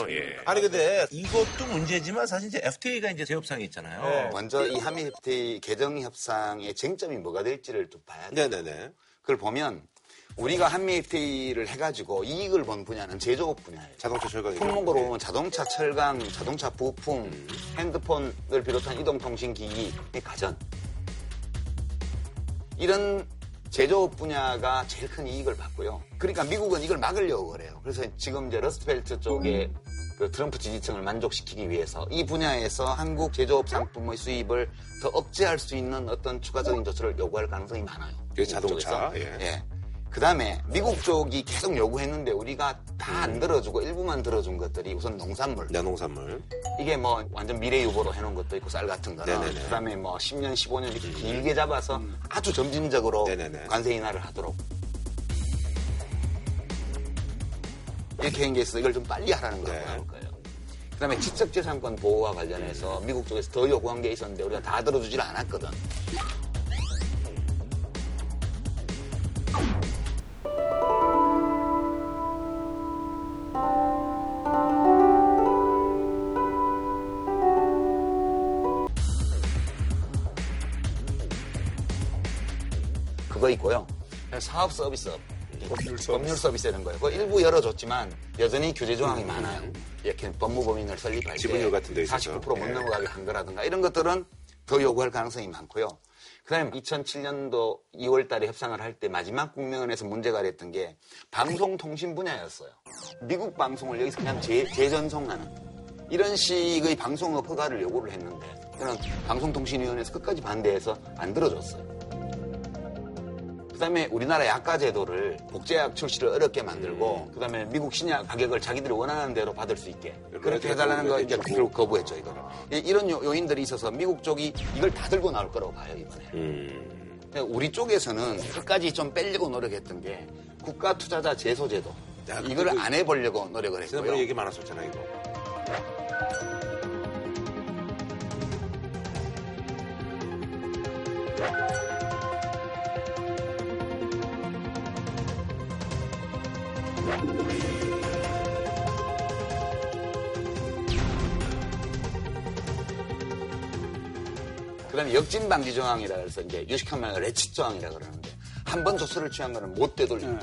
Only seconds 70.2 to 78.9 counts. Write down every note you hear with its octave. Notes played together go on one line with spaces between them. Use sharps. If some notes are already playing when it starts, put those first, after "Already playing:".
D5
E5
D5
B4
A4
E4
D4
E4
E4
C4
D4
D4
C4
D4
F#4
G4
A4
B4
B4
G4
F#4
D4
B4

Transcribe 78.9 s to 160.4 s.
그거 있고요. 사업 서비스업. 법률 서비스. 법률 서비스 이런 거예요. 그 일부 열어줬지만 여전히 규제 조항이 음. 많아요. 이렇게 법무법인을 설립할 때 지분율 같은 데 있어서. 49%못 네. 넘어가게 한 거라든가 이런 것들은 더 요구할 가능성이 많고요. 그다음에 2007년도 2월 달에 협상을 할 때 마지막 국면에서 문제가 됐던 게 방송통신 분야였어요. 미국 방송을 여기서 그냥 재, 재전송하는 이런 식의 방송업 허가를 요구를 했는데 저는 방송통신위원회에서 끝까지 반대해서 안 들어줬어요. 그다음에 우리나라 약가 제도를 복제약 출시를 어렵게 만들고 음. 그다음에 미국 신약 가격을 자기들이 원하는 대로 받을 수 있게 그렇게 해달라는 거 이제 결국 거부했죠 이거를 이런 요인들이 있어서 미국 쪽이 이걸 다 들고 나올 거라고 봐요 이번에. 음. 우리 쪽에서는 끝까지 좀 빼려고 노력했던 게 국가 투자자 제소 제도 이걸 안 해보려고 노력을 했고요. 지난번에 얘기 많았었잖아 이거. 역진 방지 조항이라 해서 이제 유식한 말로 레치 조항이라 그러는데 한 번 조수를 취한 거는 못 되돌린다.